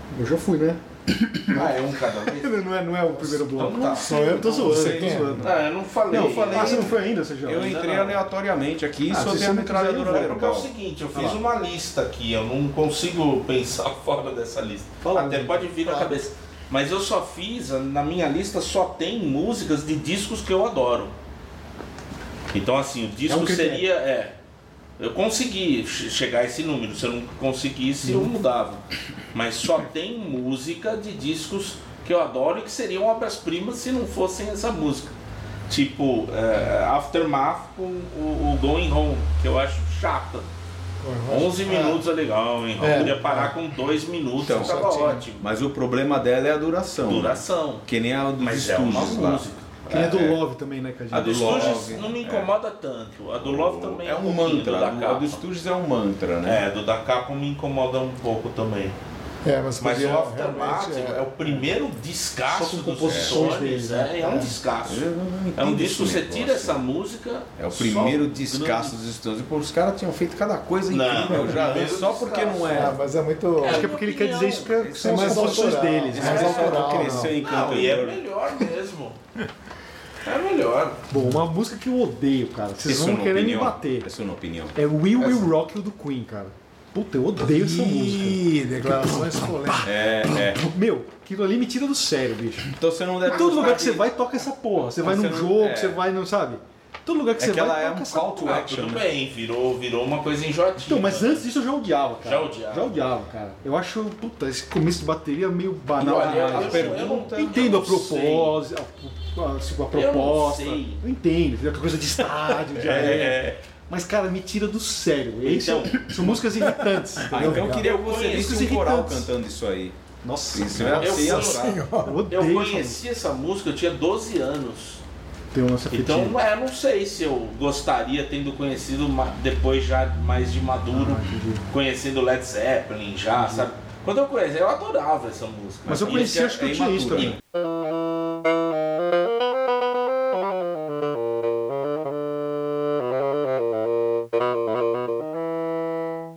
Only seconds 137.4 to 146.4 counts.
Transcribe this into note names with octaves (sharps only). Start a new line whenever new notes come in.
F3
E3
D#3
E3
E3
D#3
F3
F3
A#3
B3
C4
B3
B3
B3
C4
F#3
G3
F#3
F3
D#3
D3
D3
A#2
A#2
C#3
D3
D#3
C#3
D3
B2
C3
C#3
D3
C3
A#2
A2
A#2
A#2
B2
A#2
A2
B2
A#2
B2
A#2
D#3
E3